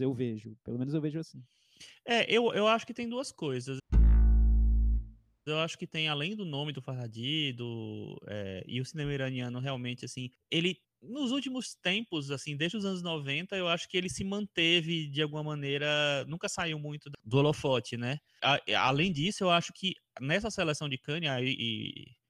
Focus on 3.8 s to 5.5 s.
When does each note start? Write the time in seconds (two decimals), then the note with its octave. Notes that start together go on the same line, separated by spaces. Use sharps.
3.92 A1 A3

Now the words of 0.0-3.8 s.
eu vejo. Pelo menos eu vejo assim. É, eu, eu acho que tem duas coisas.